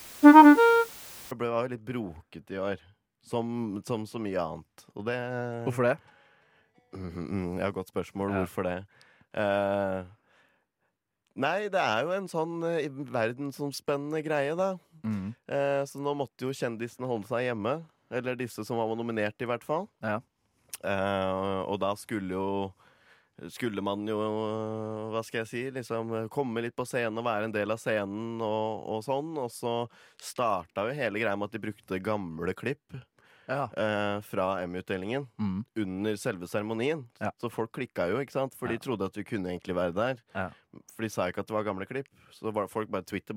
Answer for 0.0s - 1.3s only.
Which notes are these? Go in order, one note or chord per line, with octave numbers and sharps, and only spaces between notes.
D4
D#4
D4
A#4